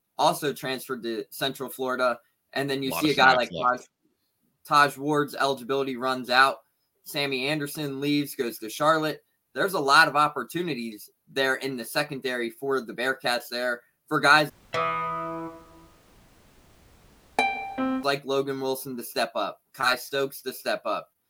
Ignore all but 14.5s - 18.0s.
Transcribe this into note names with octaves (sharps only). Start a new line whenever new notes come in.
E3 E5 D#6
G5
C4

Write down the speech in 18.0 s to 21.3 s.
like Logan Wilson to step up, Kye Stokes to step up,